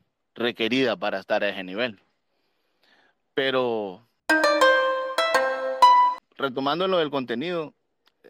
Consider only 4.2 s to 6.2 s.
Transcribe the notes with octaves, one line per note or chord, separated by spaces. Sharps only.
D#4
D5
C5
E5
C4
B5